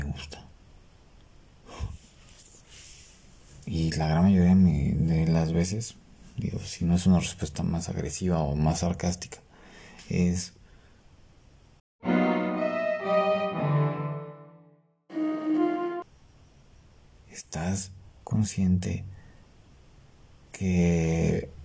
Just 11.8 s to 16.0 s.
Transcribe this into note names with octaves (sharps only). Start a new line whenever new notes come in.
F#3 G3 A#3 B3 D#4 F4
D#5 E5
F#3 G3 G4 D#5
D3 E3
D#4
F4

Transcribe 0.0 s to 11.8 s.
gusta? Y la gran mayoría de las veces, digo, si no es una respuesta más agresiva o más sarcástica, es,